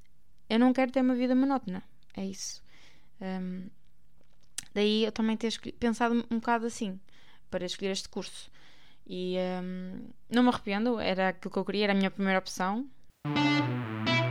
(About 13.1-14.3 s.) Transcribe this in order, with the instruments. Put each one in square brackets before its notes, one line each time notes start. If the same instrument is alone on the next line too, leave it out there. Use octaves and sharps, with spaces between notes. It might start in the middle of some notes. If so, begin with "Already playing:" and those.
[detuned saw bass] D3
[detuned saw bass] C#3 [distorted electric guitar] D4
[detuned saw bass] B2
A2
[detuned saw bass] B2 [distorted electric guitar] E4